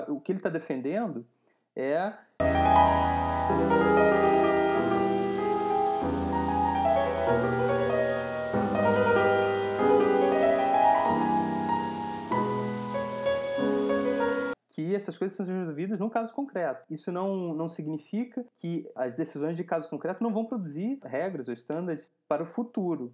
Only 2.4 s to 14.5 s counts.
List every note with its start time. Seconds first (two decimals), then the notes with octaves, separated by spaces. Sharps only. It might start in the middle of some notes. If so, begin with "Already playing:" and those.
Already playing: E2 C#3 G3 B3 D#5 E5
2.55 G5
2.66 G#5
2.76 B5
2.86 A#5
3.49 C#3 E3 G3
3.59 B4
3.70 A#4
3.81 G#4
3.97 D#5
4.12 G4
4.23 G4
4.33 E4
4.43 G4
4.75 A#2 G3 B3 E4
4.91 G4
5.38 G#4
5.54 G#4
5.70 G5
6.01 E2 C#3 G3 B3
6.32 A#5
6.48 G#5
6.65 A#5
6.75 G5
6.85 E5
6.96 C#5
7.06 B4
7.17 B4
7.27 B2 A#3 A#4
7.43 G4
7.59 B4
7.69 C#5
7.80 C#5
7.90 D#5
8.53 G#2 G3 B3
8.75 D#5
8.85 A#4
8.96 B4
9.06 A#4
9.16 G4
9.79 C#3 G3 B3 G#4
9.89 B4
10.00 G4
10.21 C#5
10.32 D#5
10.43 E5
10.59 G5
10.74 G#5
10.84 A#5
10.95 B5
11.05 G2 E3 A#3 A#5
11.21 G#5
11.69 A#5
12.31 B2 G#3 B3 B5
12.94 C#5
13.26 C#5
13.58 C#3 G#3 B3
13.89 C#5
14.05 B4
14.20 A#4